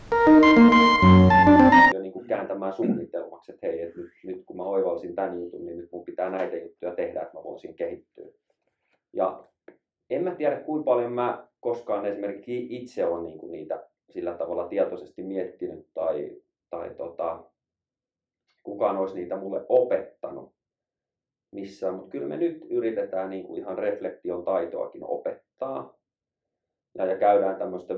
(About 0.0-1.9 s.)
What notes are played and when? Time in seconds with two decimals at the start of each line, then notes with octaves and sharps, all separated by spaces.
0.12 A#4
0.27 D#4
0.43 C6
0.57 A#3
0.72 C6
1.02 F#2
1.30 A5
1.47 D4
1.59 C4
1.72 A#5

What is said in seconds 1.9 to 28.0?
jo niin kuin kääntämään suunnitelmaksi, että hei, että nyt, nyt kun mä oivalsin tämän jutun, niin nyt mun pitää näitä juttuja tehdä, että mä voisin kehittyä. Ja en mä tiedä, kuinka paljon mä koskaan esimerkiksi itse olen niin kuin niitä sillä tavalla tietoisesti miettinyt tai tai tota, kukaan olisi niitä mulle opettanut missään, mutta kyllä me nyt yritetään niin ihan reflektion taitoakin opettaa. ja, ja käydään tämmöistä